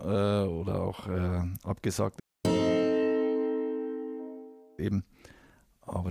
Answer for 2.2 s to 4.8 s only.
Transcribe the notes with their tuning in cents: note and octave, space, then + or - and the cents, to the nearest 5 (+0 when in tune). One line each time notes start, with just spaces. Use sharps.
C4 +0 D#4 +15 A4 +0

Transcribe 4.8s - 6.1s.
eben. Aber